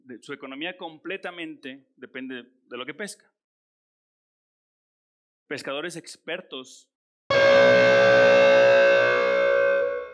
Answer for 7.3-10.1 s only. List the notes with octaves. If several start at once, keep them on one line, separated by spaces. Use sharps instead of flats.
B4 C#5